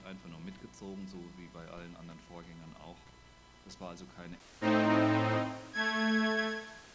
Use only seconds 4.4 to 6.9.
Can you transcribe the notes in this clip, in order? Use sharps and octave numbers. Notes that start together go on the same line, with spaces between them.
A2 C4 D#4
A3 G#6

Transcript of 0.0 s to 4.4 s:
einfach nur mitgezogen, so wie bei allen anderen Vorgängern auch. Das war also keine